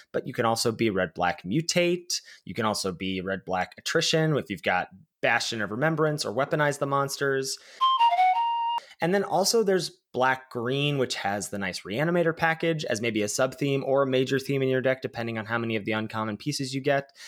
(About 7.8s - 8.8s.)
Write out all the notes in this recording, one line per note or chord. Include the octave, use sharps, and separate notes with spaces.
C6
A#5
F5
F#5
A#5